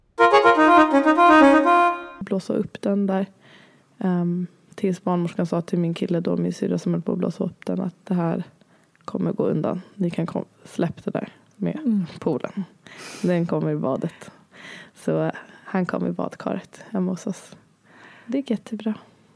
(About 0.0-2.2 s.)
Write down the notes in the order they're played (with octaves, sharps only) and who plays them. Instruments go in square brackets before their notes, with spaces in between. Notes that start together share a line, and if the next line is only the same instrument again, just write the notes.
[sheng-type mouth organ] F4 A#4
G#4 C#5
F4 A#4
D#4
F4
D#4
C#4
D#4
F4
D#4
C#4
D#4
F4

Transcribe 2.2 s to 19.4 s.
blåsa upp den där. Um, tills barnmorskan sa till min kille då, min syrra som höll på att blåsa upp den, att det här kommer gå undan. Ni kan släppa det där med mm. poolen. Den kommer i badet. Så han kom i badkaret hemma hos oss. Det gick jättebra.